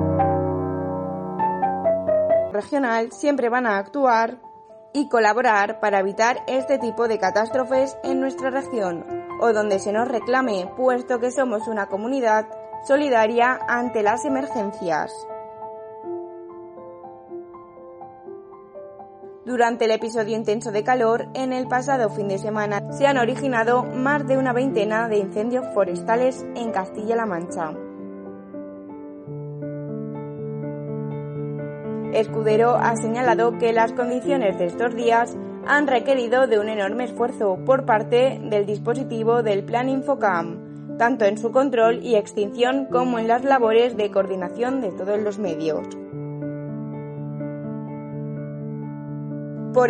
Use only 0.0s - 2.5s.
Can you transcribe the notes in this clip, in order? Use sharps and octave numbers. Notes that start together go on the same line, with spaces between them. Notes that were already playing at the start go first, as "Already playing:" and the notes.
Already playing: F#2 D#3
G5
A5
G5
E5
D#5
E5